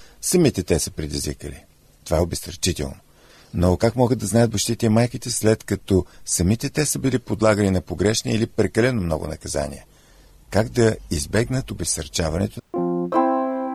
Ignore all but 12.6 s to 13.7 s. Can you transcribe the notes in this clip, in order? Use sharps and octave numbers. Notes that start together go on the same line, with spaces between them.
F3 C4 F4
C4 E4 C5 E6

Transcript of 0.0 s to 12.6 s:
самите те са предизвикали. Това е обесърчително. Но как могат да знаят бащите и майките, след като самите те са били подлагани на погрешни или прекалено много наказания? Как да избегнат обесърчаването